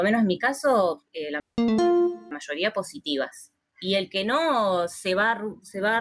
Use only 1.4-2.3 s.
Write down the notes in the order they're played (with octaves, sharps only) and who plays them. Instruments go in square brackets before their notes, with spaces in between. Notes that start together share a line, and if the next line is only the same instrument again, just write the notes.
[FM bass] A#3
A3
F4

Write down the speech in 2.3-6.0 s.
mayoría positivas. Y el que no se va, se va